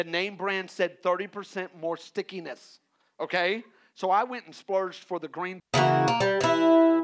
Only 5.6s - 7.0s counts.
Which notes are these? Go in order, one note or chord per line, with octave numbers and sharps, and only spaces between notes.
C#3 E3 A#3 F#4
A#3
G3
E3 E4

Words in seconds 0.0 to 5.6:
name brand said 30% more stickiness. Okay? So I went and splurged for the green